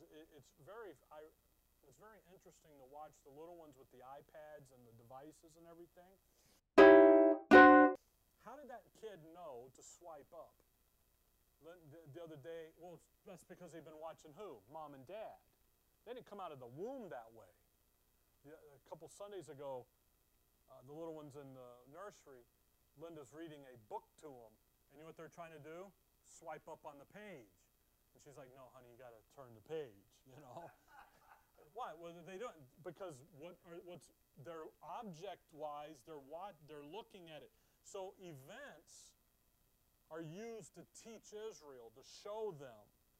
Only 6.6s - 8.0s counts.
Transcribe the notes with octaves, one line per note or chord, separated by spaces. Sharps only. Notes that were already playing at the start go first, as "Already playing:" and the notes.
D#4 E4 G4 C#5
D4 F#4 C5